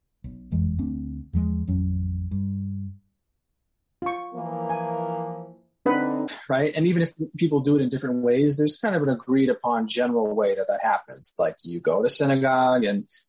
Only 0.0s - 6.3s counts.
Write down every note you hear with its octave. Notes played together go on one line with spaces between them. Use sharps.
B1
F#1 F2 E3 G#3
D2 A3 C4 D4
E2 F3 G#3
A1 F2 F#3 C#4
G2
F4 C#6
E3 F3 A#3
G#5
D3 C4 D4 D#4 B4 F#5